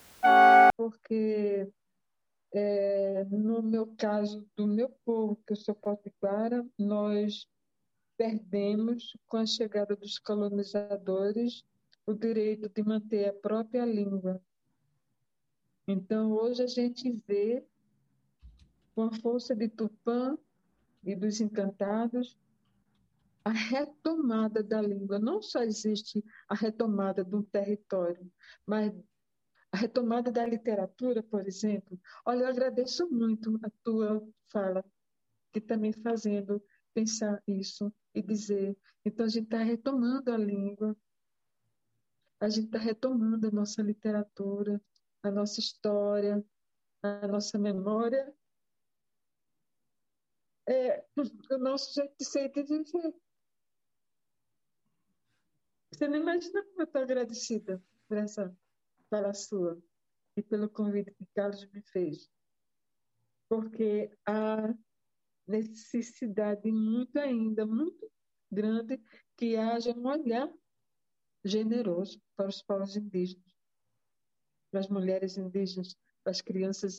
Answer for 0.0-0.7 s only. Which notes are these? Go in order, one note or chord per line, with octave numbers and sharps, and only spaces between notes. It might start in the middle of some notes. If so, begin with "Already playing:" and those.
A3 C#4 G4 F#5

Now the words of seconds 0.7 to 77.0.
porque é, no meu caso, do meu povo, que eu sou potiguara, nós perdemos, com a chegada dos colonizadores, o direito de manter a própria língua. Então, hoje a gente vê, com a força de Tupã, e dos encantados, a retomada da língua. Não só existe a retomada de um território, mas a retomada da literatura, por exemplo. Olha, eu agradeço muito a tua fala, que está me fazendo pensar isso e dizer. Então, a gente está retomando a língua, a gente está retomando a nossa literatura, a nossa história, a nossa memória é o nosso jeito de ser e de viver. Você não imagina como eu estou agradecida por essa fala sua e pelo convite que Carlos me fez. Porque há necessidade muito ainda, muito grande, que haja um olhar generoso para os povos indígenas, para as mulheres indígenas, para as crianças